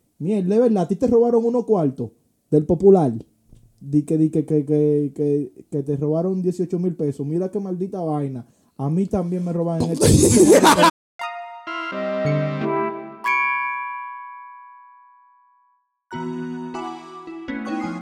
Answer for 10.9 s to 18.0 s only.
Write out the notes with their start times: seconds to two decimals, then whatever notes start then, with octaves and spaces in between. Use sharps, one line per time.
11.19 F5 A#5 D#6
11.67 E4 C6 F6
11.92 G3 C4 D#5
12.25 D3 C#7
12.61 A3 E4 G4
13.24 B5 C#6 G#6 C#7 D7
16.11 E3 B3 F#4 A#5 F#6
16.74 E4 F#4 F#5 G#5 B5 D6
17.27 E4
17.48 A3 B3 C#4
17.65 D#4 E4 C#5 G5 C#6 F#6
17.80 F3 G#5 D#6 C7